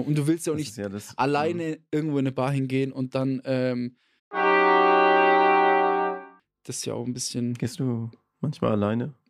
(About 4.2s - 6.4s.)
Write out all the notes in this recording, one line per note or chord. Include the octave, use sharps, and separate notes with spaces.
F#3 C#4 D#4 F#4 G4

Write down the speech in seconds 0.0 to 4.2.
Und du willst ja auch Das nicht ja das, alleine irgendwo in eine Bar hingehen und dann, ähm,